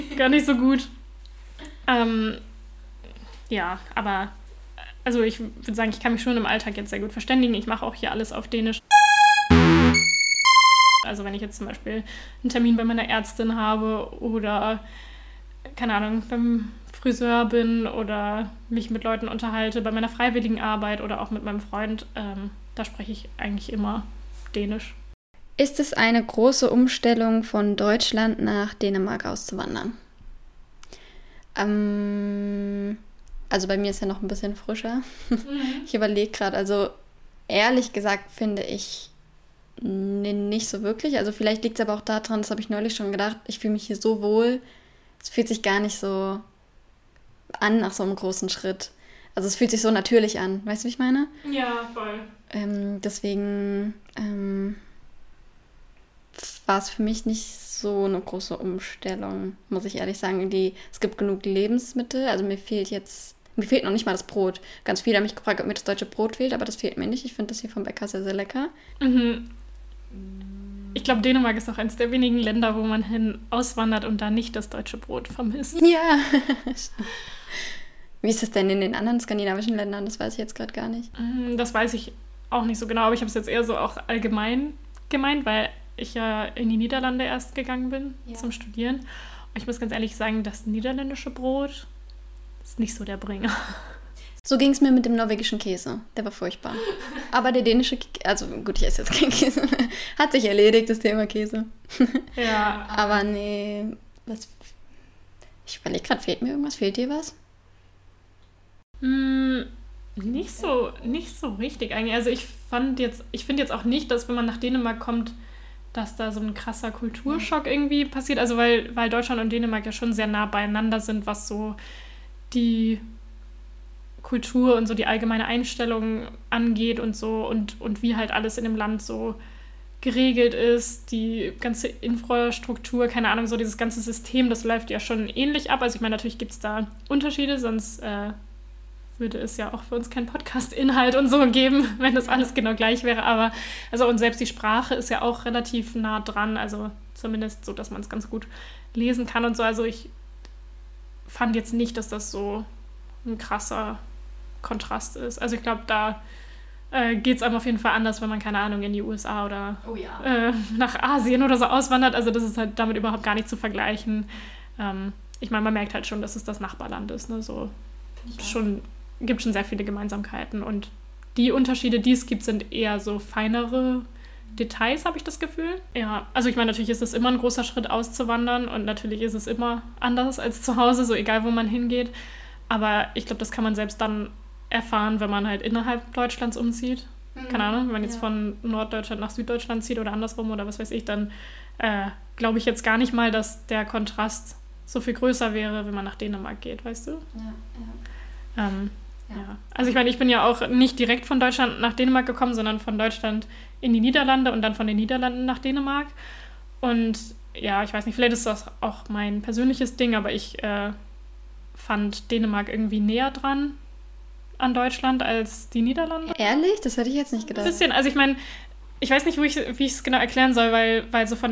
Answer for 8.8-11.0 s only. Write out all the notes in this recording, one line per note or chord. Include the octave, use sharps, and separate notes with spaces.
G#5
E2
C#7
C6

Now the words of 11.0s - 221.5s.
Also wenn ich jetzt zum Beispiel einen Termin bei meiner Ärztin habe oder keine Ahnung, beim Friseur bin oder mich mit Leuten unterhalte, bei meiner freiwilligen Arbeit oder auch mit meinem Freund, ähm, da spreche ich eigentlich immer Dänisch. Ist es eine große Umstellung von Deutschland nach Dänemark auszuwandern? Ähm, also bei mir ist ja noch ein bisschen frischer. Mhm. Ich überlege gerade, also ehrlich gesagt finde ich nicht so wirklich. Also vielleicht liegt es aber auch daran, das habe ich neulich schon gedacht, ich fühle mich hier so wohl. Es fühlt sich gar nicht so an nach so einem großen Schritt. Also es fühlt sich so natürlich an. Weißt du, wie ich meine? Ja, voll. Ähm, deswegen ähm, war es für mich nicht so eine große Umstellung, muss ich ehrlich sagen. Die, es gibt genug Lebensmittel, also mir fehlt jetzt, mir fehlt noch nicht mal das Brot. Ganz viele haben mich gefragt, ob mir das deutsche Brot fehlt, aber das fehlt mir nicht. Ich finde das hier vom Bäcker sehr, sehr lecker. Mhm. Ich glaube, Dänemark ist auch eines der wenigen Länder, wo man hin auswandert und da nicht das deutsche Brot vermisst. Ja. Wie ist das denn in den anderen skandinavischen Ländern? Das weiß ich jetzt gerade gar nicht. Mhm, das weiß ich auch nicht so genau, aber ich habe es jetzt eher so auch allgemein gemeint, weil ich ja in die Niederlande erst gegangen bin ja. zum Studieren. Und ich muss ganz ehrlich sagen, das niederländische Brot ist nicht so der Bringer. So ging es mir mit dem norwegischen Käse. Der war furchtbar. Aber der dänische, Käse, also gut, ich esse jetzt keinen Käse. Hat sich erledigt, das Thema Käse. Ja. Aber nee, was, ich überlege gerade, fehlt mir irgendwas? Fehlt dir was? Mm, nicht so, nicht so richtig eigentlich. Also ich fand jetzt, ich finde jetzt auch nicht, dass wenn man nach Dänemark kommt, dass da so ein krasser Kulturschock irgendwie passiert. Also weil, weil Deutschland und Dänemark ja schon sehr nah beieinander sind, was so die Kultur und so die allgemeine Einstellung angeht und so und, und wie halt alles in dem Land so geregelt ist, die ganze Infrastruktur, keine Ahnung, so dieses ganze System, das läuft ja schon ähnlich ab. Also ich meine, natürlich gibt es da Unterschiede, sonst äh, würde es ja auch für uns keinen Podcast-Inhalt und so geben, wenn das alles genau gleich wäre. Aber also und selbst die Sprache ist ja auch relativ nah dran, also zumindest so, dass man es ganz gut lesen kann und so. Also ich fand jetzt nicht, dass das so ein krasser Kontrast ist. Also ich glaube, da äh, geht es einem auf jeden Fall anders, wenn man, keine Ahnung, in die USA oder oh ja. äh, nach Asien oder so auswandert. Also das ist halt damit überhaupt gar nicht zu vergleichen. Ähm, ich meine, man merkt halt schon, dass es das Nachbarland ist. Ne? So schon gibt schon sehr viele Gemeinsamkeiten und die Unterschiede, die es gibt, sind eher so feinere Details, habe ich das Gefühl. Ja, also ich meine, natürlich ist es immer ein großer Schritt auszuwandern und natürlich ist es immer anders als zu Hause, so egal wo man hingeht. Aber ich glaube, das kann man selbst dann erfahren, wenn man halt innerhalb Deutschlands umzieht. Mhm. Keine Ahnung, wenn man jetzt ja. von Norddeutschland nach Süddeutschland zieht oder andersrum oder was weiß ich, dann äh, glaube ich jetzt gar nicht mal, dass der Kontrast so viel größer wäre, wenn man nach Dänemark geht, weißt du? Ja, ja. Ähm, ja. ja. Also ich meine, ich bin ja auch nicht direkt von Deutschland nach Dänemark gekommen, sondern von Deutschland in die Niederlande und dann von den Niederlanden nach Dänemark. Und ja, ich weiß nicht, vielleicht ist das auch mein persönliches Ding, aber ich äh, fand Dänemark irgendwie näher dran an Deutschland als die Niederlande. Ehrlich? Das hätte ich jetzt nicht gedacht. Ein bisschen. Also ich meine, ich weiß nicht, wo ich, wie ich es genau erklären soll, weil, weil so von